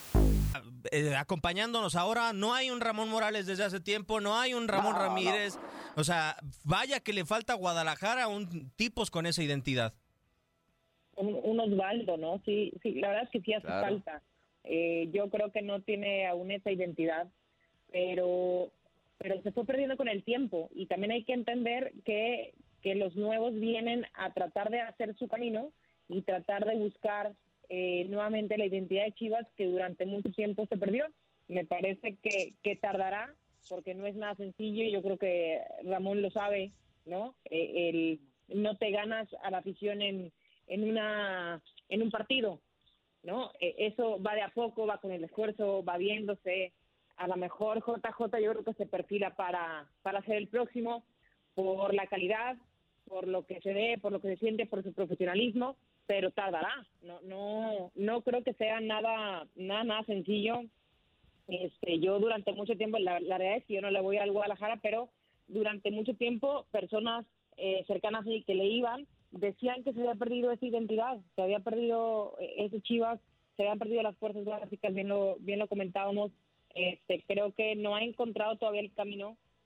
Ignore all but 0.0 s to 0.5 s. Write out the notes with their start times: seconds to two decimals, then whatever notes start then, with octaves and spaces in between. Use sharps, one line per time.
0.15 G#1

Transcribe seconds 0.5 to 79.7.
eh, acompañándonos ahora, no hay un Ramón Morales desde hace tiempo, no hay un Ramón Ramírez. O sea, vaya que le falta a Guadalajara un tipos con esa identidad. Un, Osvaldo, ¿no? Sí, sí, la verdad es que sí hace falta. yo creo que no tiene aún esa identidad pero, pero se fue perdiendo con el tiempo y también hay que entender que, que los nuevos vienen a tratar de hacer su camino y tratar de buscar eh, nuevamente la identidad de Chivas que durante mucho tiempo se perdió. Me parece que, que tardará porque no es nada sencillo y yo creo que Ramón lo sabe, ¿no? Eh, el, no te ganas a la afición en, en, una, en un partido, ¿no? Eh, eso va de a poco, va con el esfuerzo, va viéndose, a lo mejor JJ yo creo que se perfila para, para ser el próximo por la calidad, por lo que se ve, por lo que se siente, por su profesionalismo, pero tardará. No, no, no creo que sea nada, nada, nada sencillo. Este, yo durante mucho tiempo, la, la realidad es que yo no le voy al Guadalajara, pero durante mucho tiempo personas eh, cercanas y que le iban decían que se había perdido esa identidad, se había perdido eh, ese Chivas, se habían perdido las fuerzas básicas, bien lo, bien lo comentábamos este, creo que no ha encontrado todavía el camino,